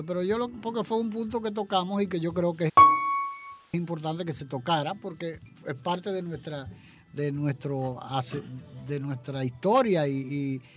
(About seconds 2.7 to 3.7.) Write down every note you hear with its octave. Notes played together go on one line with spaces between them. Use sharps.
C#6